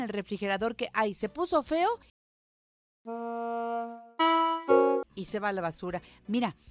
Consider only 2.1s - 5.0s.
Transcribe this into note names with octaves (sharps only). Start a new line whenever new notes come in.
A#3
E4
C#4 F#4 A#4 C5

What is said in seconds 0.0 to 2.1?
el refrigerador que, ay, se puso feo